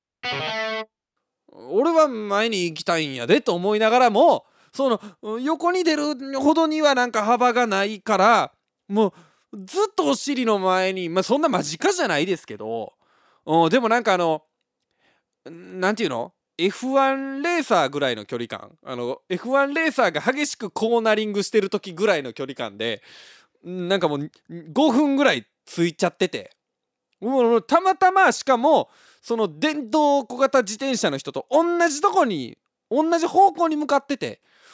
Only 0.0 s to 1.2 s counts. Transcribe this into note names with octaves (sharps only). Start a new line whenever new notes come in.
B3
C#3
D#3
A3